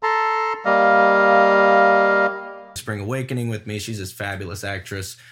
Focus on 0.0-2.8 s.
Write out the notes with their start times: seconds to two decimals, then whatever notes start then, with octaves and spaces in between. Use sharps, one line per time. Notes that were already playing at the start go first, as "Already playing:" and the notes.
0.03 A4 A5 A#5 C6
0.65 G3 A#3 D#5 F5